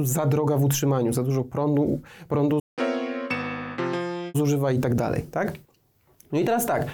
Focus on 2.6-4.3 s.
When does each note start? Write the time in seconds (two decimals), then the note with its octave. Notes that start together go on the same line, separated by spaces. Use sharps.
2.78 B3 C4 F4 A#4 C#5 E5
3.30 G#1 B3 C#7 E7
3.78 C3 F3 F4
3.93 F3